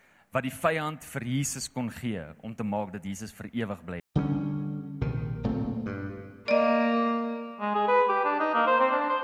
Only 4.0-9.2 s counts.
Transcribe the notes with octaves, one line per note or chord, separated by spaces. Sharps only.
D3 G3 C4 C#4
A#1 C3 D#3
D1 A#2 A3 C4
G2
A#3 D5 D#5
G#3
G#4
B4
G4
D4
D#4
A#3
C5
C4
D4
C5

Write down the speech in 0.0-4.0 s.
wat die vyand vir Jesus kon gee om te maak dat Jesus vir ewig bly